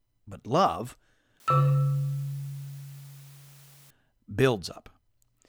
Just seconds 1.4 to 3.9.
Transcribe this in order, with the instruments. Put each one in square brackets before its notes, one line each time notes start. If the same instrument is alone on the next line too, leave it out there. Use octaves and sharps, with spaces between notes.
[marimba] C#3 E6